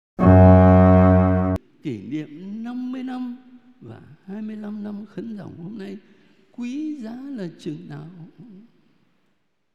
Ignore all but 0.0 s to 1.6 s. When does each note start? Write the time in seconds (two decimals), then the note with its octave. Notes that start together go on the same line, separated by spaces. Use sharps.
0.20 F#2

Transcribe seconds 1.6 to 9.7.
kỷ niệm 50 năm và 25 năm khấn dòng hôm nay, quý giá là chừng nào?